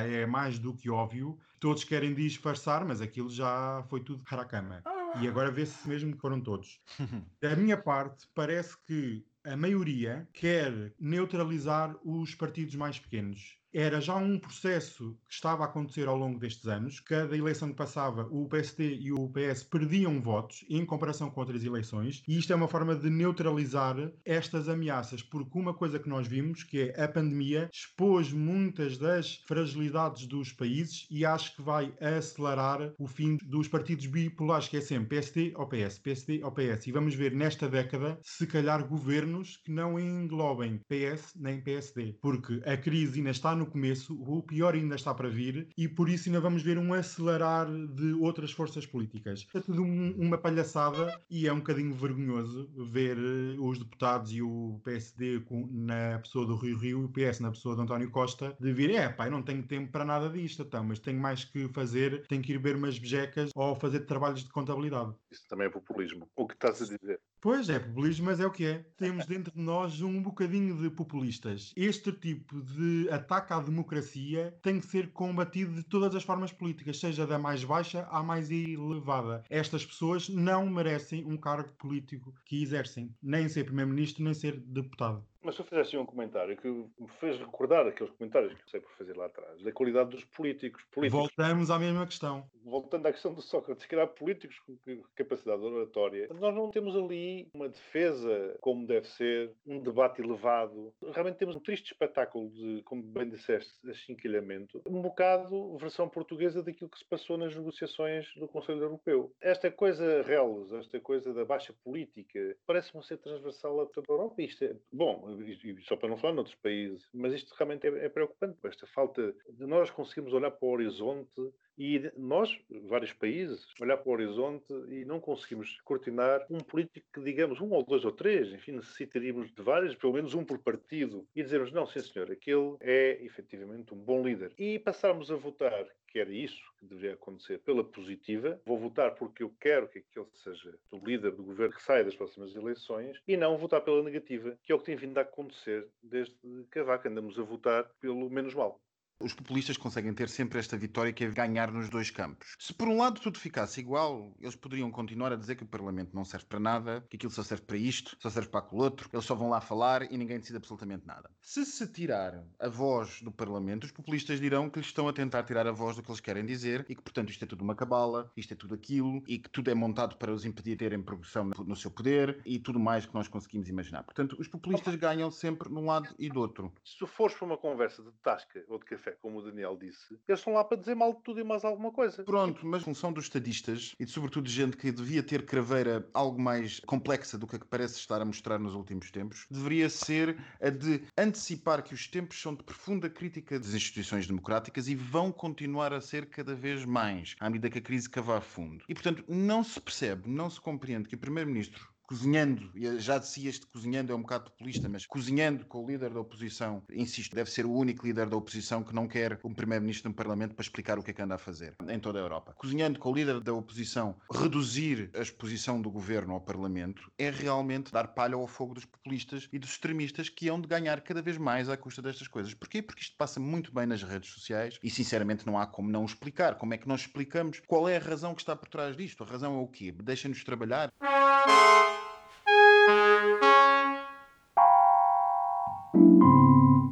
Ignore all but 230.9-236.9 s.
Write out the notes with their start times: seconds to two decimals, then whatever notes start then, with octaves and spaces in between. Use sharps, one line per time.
231.02 C#4
231.47 A3 G#4 F#5 C6
232.48 G#4 G#5
232.88 G#3
233.42 C#4
234.57 F5 G5 G#5 A#5 B5 C#6
235.94 F#3 G#3 A#3 C#4 D4 E4
236.21 G#2 C#3 B3 C4 B5 C6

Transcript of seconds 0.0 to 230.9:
é mais do que óbvio. Todos querem disfarçar, mas aquilo já foi tudo para a cama. E agora vê-se mesmo que foram todos. Da minha parte, parece que a maioria quer neutralizar os partidos mais pequenos. Era já um processo que estava a acontecer ao longo destes anos. Cada eleição que passava, o PSD e o PS perdiam votos em comparação com outras eleições, e isto é uma forma de neutralizar estas ameaças, porque uma coisa que nós vimos, que é a pandemia, expôs muitas das fragilidades dos países e acho que vai acelerar o fim dos partidos bipolares, que é sempre PSD ou PS, PSD ou PS. E vamos ver nesta década, se calhar, governos que não englobem PS nem PSD, porque a crise ainda está no começo, o pior ainda está para vir e por isso ainda vamos ver um acelerar de outras forças políticas. É tudo um, uma palhaçada e é um bocadinho vergonhoso ver eh, os deputados e o PSD com, na pessoa do Rio Rio e o PS na pessoa de António Costa de vir, é eu não tenho tempo para nada disto, então, mas tenho mais que fazer, tenho que ir ver umas bejecas ou fazer trabalhos de contabilidade. Isso também é populismo. O que estás a dizer? Pois é, populismo, mas é o que é. Temos dentro de nós um bocadinho de populistas. Este tipo de ataque à democracia tem que ser combatido de todas as formas políticas, seja da mais baixa à mais elevada. Estas pessoas não merecem um cargo político que exercem, nem ser primeiro-ministro, nem ser deputado. Mas se eu fizesse um comentário que me fez recordar aqueles comentários que eu sei por fazer lá atrás, da qualidade dos políticos. políticos Voltamos à mesma questão. voltando à questão do Sócrates, que era políticos com capacidade oratória, nós não temos ali uma defesa como deve ser, um debate elevado. Realmente temos um triste espetáculo de, como bem disseste, achincalhamento, um bocado versão portuguesa daquilo que se passou nas negociações do Conselho Europeu. Esta coisa reles, esta coisa da baixa política, parece-me ser transversal a toda a Europa. Isto é, bom, e só para não falar noutros países, mas isto realmente é, é preocupante, esta falta de nós conseguirmos olhar para o horizonte e nós, vários países, olhar para o horizonte e não conseguimos cortinar um político que, digamos, um ou dois ou três, enfim, necessitaríamos de vários, pelo menos um por partido, e dizermos, não, sim senhor, aquele é efetivamente um bom líder. E passarmos a votar que era isso que deveria acontecer pela positiva, vou votar porque eu quero que aquele seja o líder do governo que sai das próximas eleições, e não votar pela negativa, que é o que tem vindo a acontecer desde Cavaco. Andamos a votar pelo menos mal. Os populistas conseguem ter sempre esta vitória que é ganhar nos dois campos. Se por um lado tudo ficasse igual, eles poderiam continuar a dizer que o Parlamento não serve para nada, que aquilo só serve para isto, só serve para aquilo outro, eles só vão lá falar e ninguém decide absolutamente nada. Se se tirar a voz do Parlamento, os populistas dirão que lhes estão a tentar tirar a voz do que eles querem dizer e que, portanto, isto é tudo uma cabala, isto é tudo aquilo e que tudo é montado para os impedir de terem progressão no seu poder e tudo mais que nós conseguimos imaginar. Portanto, os populistas ganham sempre num lado e do outro. Se fores para uma conversa de tasca ou de café, como o Daniel disse, eles estão lá para dizer mal de tudo e mais alguma coisa. Pronto, mas a função dos estadistas e sobretudo de gente que devia ter craveira algo mais complexa do que a que parece estar a mostrar nos últimos tempos, deveria ser a de antecipar que os tempos são de profunda crítica das instituições democráticas e vão continuar a ser cada vez mais à medida que a crise cavar fundo. E portanto, não se percebe, não se compreende que o primeiro-ministro cozinhando, já disse este cozinhando é um bocado populista, mas cozinhando com o líder da oposição, insisto, deve ser o único líder da oposição que não quer um primeiro-ministro no Parlamento para explicar o que é que anda a fazer em toda a Europa. Cozinhando com o líder da oposição, reduzir a exposição do governo ao Parlamento é realmente dar palha ao fogo dos populistas e dos extremistas que hão de ganhar cada vez mais à custa destas coisas. Porquê? Porque isto passa muito bem nas redes sociais e, sinceramente, não há como não explicar. Como é que nós explicamos qual é a razão que está por trás disto? A razão é o quê? Deixa-nos trabalhar?